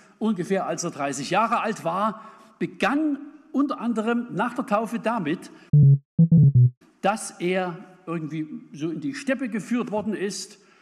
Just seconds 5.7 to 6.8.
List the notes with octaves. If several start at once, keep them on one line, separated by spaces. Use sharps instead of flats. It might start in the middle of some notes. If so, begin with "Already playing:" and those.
D3
C#3
E3
E3
D3
C#3
B2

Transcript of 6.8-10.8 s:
dass er irgendwie so in die Steppe geführt worden ist